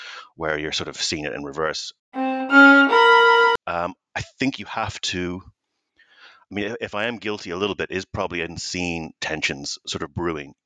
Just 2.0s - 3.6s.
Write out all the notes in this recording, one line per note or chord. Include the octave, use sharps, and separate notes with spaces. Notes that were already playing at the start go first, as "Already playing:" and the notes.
C4
C#4 F6
A#4 B5